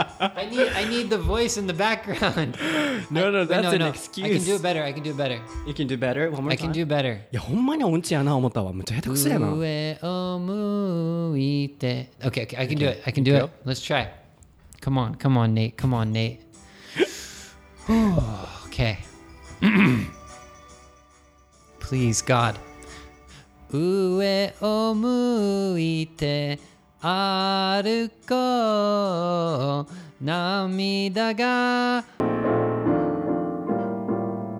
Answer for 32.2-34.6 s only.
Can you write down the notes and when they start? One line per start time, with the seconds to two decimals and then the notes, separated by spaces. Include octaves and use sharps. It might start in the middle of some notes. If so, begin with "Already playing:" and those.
Already playing: A#1 A#2 A3 C4 D#4
32.44 A#1 A#2 A3 C4 D#4
32.86 F2 D#3 A3 D4 F4
33.26 F2 D#3 A3 D4 F4
33.67 A2 G3 A#3 F4
34.08 A2 G3 A#3 F4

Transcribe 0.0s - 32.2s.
I need I need the voice in the background. No, no, Wait, that's no, an no. excuse. I can do it better. I can do it better. You can do better? One more I can time? do better. いやほんまに音痴やな思ったわむっちゃ下手くそやな上を向いて Okay, okay, I can do it. I can do Go. it. Let's try. Come on, come on, Nate. Come on, Nate. okay. Please, God. 上を向いて歩こう涙が